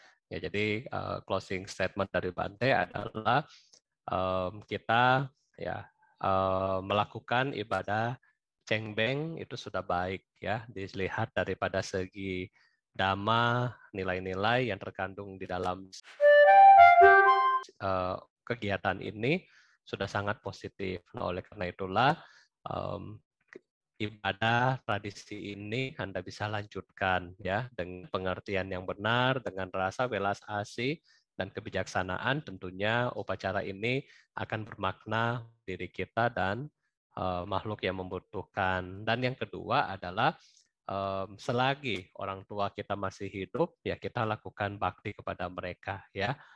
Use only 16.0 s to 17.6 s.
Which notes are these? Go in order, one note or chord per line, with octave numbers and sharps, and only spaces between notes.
D5
G5
F5
G4
C6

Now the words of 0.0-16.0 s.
Ya, jadi uh, closing statement dari Bante adalah um, kita ya uh, melakukan ibadah cengbeng itu sudah baik ya dilihat daripada segi dhamma nilai-nilai yang terkandung di dalam